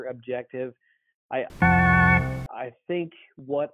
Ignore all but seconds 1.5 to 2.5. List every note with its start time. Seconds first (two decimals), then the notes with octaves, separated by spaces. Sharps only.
1.62 C2 F2 F#5 A5 C#6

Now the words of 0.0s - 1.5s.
objective. I,